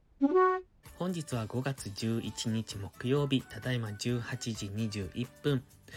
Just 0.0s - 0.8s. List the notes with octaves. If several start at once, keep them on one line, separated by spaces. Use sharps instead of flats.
C#4
D4
F#4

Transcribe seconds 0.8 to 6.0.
本日は5月11日木曜日、ただいま18時21分。